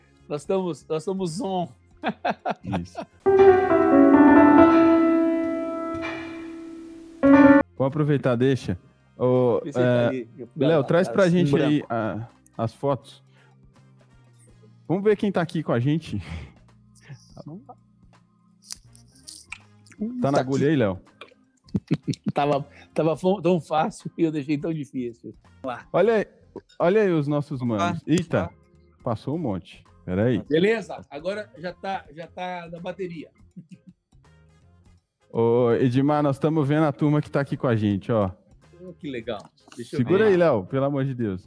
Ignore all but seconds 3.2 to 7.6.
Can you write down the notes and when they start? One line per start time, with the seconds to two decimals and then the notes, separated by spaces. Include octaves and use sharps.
3.26 G4
3.39 G4
3.48 F#4
3.70 E4
3.92 C#4
4.14 D4
4.28 D4
4.36 E4
4.58 E4
7.23 C#4
7.33 D4
7.44 C#4